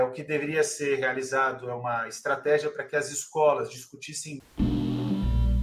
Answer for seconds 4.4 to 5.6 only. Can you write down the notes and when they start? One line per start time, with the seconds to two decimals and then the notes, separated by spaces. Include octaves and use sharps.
4.60 B2 G#3 B3 D4 D#4
5.09 G3
5.23 A#1